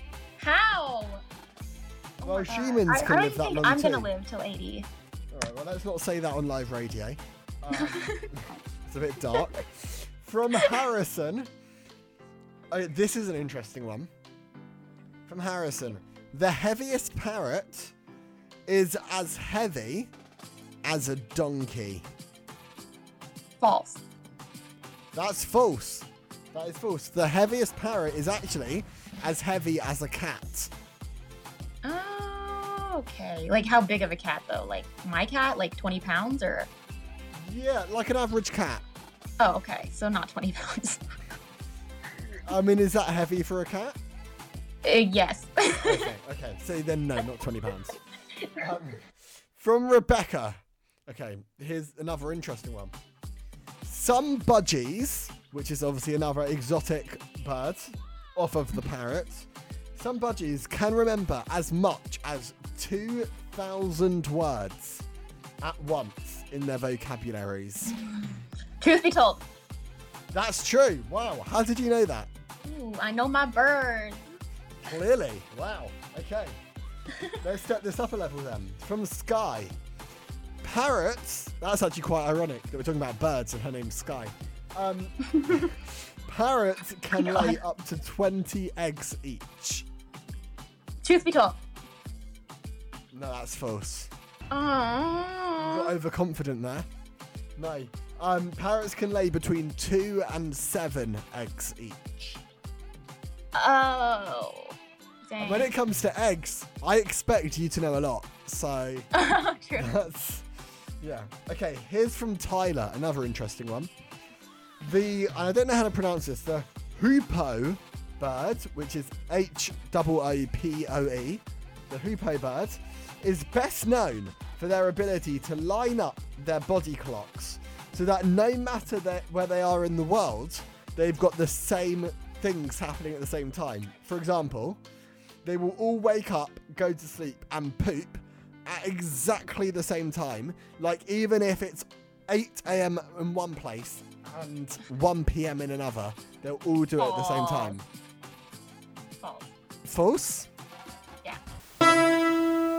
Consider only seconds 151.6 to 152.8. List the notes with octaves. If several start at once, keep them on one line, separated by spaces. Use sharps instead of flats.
E4